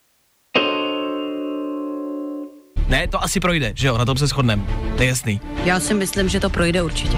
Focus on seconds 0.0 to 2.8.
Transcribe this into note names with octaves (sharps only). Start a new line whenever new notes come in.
D4 F#4 A4 C5 C#5 D#5